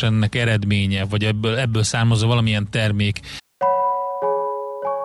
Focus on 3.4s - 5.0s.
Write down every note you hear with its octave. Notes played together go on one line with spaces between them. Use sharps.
C#5 F#5 B5
G#4 C#5 G#5 B5
C#5 G#5 C#6